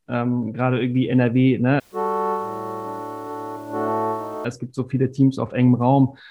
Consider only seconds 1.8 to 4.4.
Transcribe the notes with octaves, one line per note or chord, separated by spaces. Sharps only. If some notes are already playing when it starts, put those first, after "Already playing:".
G3 F#4 A4
A2
D4
A2
A3 F#4 A4
D#4